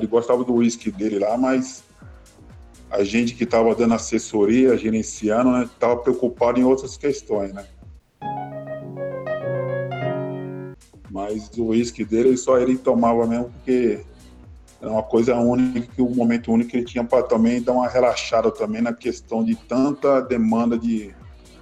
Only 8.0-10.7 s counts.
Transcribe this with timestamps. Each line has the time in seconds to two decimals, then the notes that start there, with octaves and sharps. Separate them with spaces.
8.22 C#3 G#3 G#5
8.37 F#5
8.52 D#5
8.67 D#5
8.81 C#3 F#3
8.97 C#5
9.11 C5
9.26 D#5
9.41 C3 F#3 C#5
9.55 C5
9.68 C#5
9.91 F5
10.01 C#3 F#3 D#5